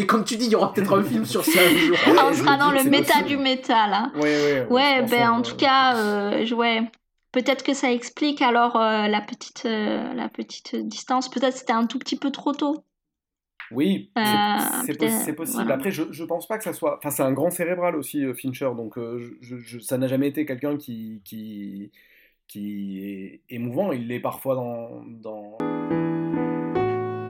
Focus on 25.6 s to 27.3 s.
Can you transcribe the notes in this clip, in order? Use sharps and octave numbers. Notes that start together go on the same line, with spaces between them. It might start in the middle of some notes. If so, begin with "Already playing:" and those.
Already playing: E3 B3 D4 G#4
E3
B3 D4
A2 F#4